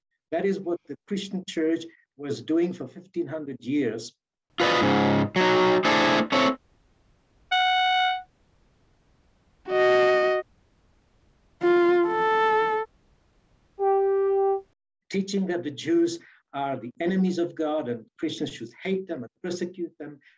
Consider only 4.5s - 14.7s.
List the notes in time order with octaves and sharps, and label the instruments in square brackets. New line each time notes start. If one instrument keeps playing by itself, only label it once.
[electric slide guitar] F4 B4 D5 D#5
G#2 C#3
F#3 D#4
A3 D4 E4 G#4 A4 C5
A3 C4 C#5
[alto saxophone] F#5
[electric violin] F#4 D#5
[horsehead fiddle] F4
A4
[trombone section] G4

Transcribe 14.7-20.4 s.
teaching that the Jews are the enemies of God and Christians should hate them and persecute them,